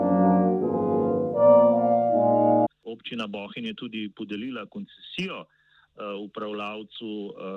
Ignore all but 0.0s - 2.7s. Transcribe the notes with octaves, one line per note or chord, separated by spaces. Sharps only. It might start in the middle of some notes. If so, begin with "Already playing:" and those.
Already playing: F#2 F3 A#3 D4
F#4 A#4
G#1 F#2 F3 A#3 F4 G#4 B4
A#2 F3 B3 A#4 D5
D5 F5
A#2 G#3 D#4